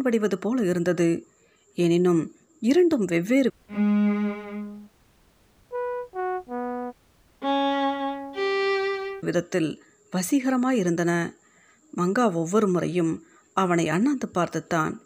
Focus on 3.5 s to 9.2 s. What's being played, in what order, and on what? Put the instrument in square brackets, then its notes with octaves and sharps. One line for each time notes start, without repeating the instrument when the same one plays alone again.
[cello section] G#3
[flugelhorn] B4
F#4
B3
[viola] C#4
G4